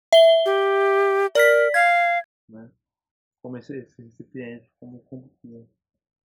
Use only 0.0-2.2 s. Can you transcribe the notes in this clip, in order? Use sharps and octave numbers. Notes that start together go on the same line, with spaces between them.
E5 G7
G4
A#4 D5 B6
F5 G#6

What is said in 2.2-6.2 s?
né? como esse, esse recipiente, como combustível.